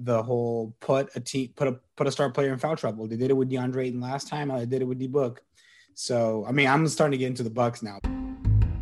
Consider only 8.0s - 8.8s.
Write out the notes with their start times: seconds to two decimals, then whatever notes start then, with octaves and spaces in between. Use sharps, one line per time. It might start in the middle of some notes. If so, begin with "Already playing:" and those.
8.04 C4
8.45 G#1
8.62 E2